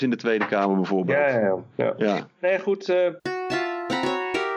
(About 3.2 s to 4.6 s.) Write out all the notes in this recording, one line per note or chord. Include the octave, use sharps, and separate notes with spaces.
F#4
F4 E5 A5
C4 F#5 A#5 B5
F#4 C#5
G4 A#4 E5